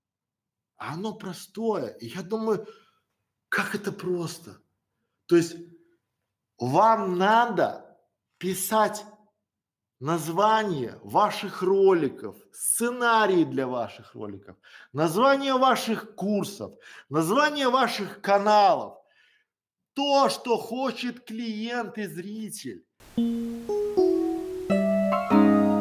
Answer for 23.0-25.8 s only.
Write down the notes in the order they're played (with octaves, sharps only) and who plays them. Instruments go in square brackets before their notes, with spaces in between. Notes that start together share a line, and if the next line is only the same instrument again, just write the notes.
[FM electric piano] A#3
G#4
E4 F#4
[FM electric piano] G3 D5 [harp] E5
[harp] F5 [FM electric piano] C6 C#6 E6
[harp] G#2 D#4 [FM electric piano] C#4 A#5 D#6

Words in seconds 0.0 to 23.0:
А оно простое. И я думаю, как это просто? То есть вам надо писать название ваших роликов, сценарии для ваших роликов, название ваших курсов, название ваших каналов. То, что хочет клиент и зритель,